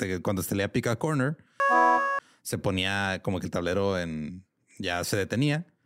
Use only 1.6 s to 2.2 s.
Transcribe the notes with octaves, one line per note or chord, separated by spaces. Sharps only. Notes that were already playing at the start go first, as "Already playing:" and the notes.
Already playing: C#5
B3 E4